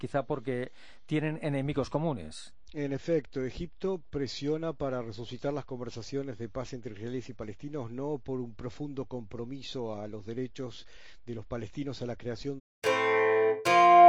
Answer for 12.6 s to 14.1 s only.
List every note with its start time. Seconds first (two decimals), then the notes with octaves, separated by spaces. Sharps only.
12.84 A2 A3 C4
13.65 F3 A#3 F4